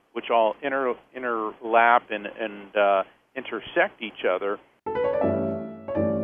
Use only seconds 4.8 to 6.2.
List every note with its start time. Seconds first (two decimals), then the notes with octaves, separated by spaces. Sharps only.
4.86 A4
4.95 B4
5.04 C#5
5.13 D5
5.21 G2 E3 A3 C#4 E5
5.88 C#5
5.95 G2 E3 A3 C#4 D5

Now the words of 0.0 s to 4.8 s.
which all inter, interlap and, and uh, intersect each other.